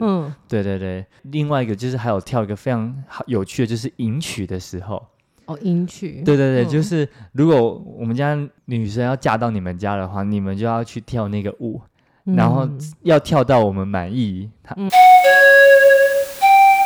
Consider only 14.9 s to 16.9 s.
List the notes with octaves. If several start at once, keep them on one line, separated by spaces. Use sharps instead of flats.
F#5
C#5
G5